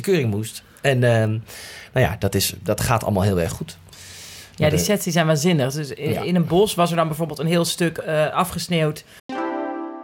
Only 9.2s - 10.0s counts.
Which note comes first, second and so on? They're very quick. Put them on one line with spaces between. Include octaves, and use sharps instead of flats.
C4 G4 D4 E4